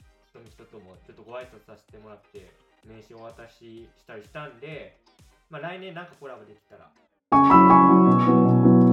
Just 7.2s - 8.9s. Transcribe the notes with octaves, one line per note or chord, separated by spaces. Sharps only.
C#3 G#5 C#6
F#3 E4 B5 E6
C#3 G#5 C#6
F#3 E4
B2
F#3 B3 E4
B2
F#3 B3 E4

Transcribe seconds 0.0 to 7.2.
トの人ともちょっとご挨拶させてもらって名刺をお渡ししたりしたんで、まあ、来年なんかコラボできたら